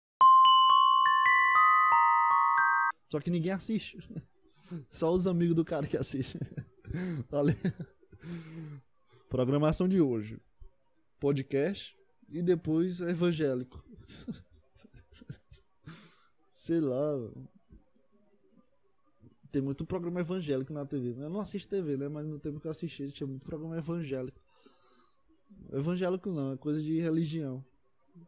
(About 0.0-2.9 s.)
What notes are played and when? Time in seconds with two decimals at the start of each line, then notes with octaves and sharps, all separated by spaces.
0.21 C6
0.45 F#7
0.70 C#6
1.06 A6
1.26 B6
1.55 D#6
1.92 A#5
2.31 C#6
2.58 G6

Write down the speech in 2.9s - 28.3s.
só que ninguém assiste. Só os amigos do cara que assistem. Valeu. Programação de hoje. Podcast e depois evangélico. Sei lá. Tem muito programa evangélico na TV. Eu não assisto TV, né? Mas no tempo que eu assisti tinha muito programa evangélico. Evangélico não, é coisa de religião.